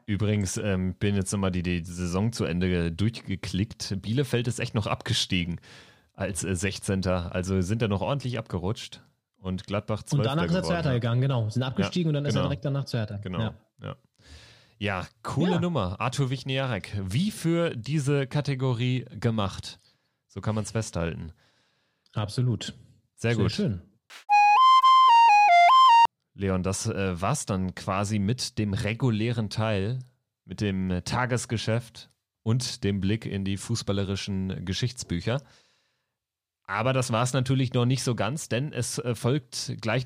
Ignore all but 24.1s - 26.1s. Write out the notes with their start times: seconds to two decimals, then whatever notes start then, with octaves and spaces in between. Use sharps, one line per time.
24.30 G#5
24.57 C6
24.83 C6
25.09 A#5
25.29 G#5
25.49 F5
25.69 C6
25.89 A#5